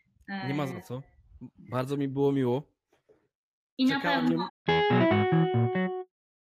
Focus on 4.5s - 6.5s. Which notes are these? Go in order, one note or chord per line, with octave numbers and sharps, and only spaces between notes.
E2 G#4
B2 F#3
E4
G#2 F#4
E3
A#2
F#3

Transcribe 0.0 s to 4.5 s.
Nie ma za co. Bardzo mi było miło. I Czekałem, na pewno...